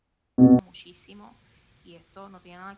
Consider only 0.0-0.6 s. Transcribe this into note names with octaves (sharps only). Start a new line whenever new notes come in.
B2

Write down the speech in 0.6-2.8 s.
muchísimo, y esto no tiene nada